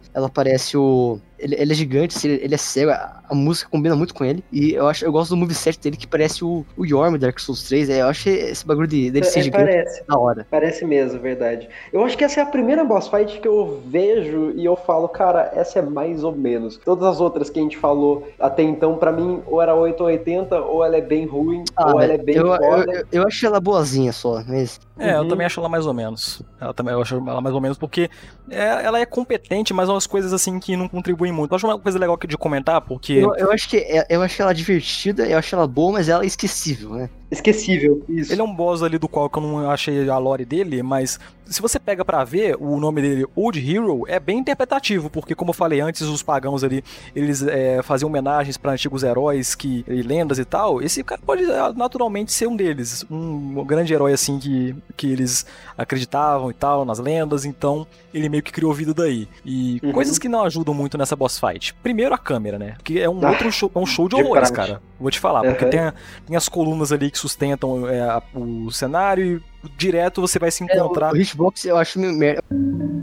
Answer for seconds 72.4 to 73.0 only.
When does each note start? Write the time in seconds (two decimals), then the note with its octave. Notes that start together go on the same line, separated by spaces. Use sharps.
72.51 G2 C#4
72.73 E3
72.80 D4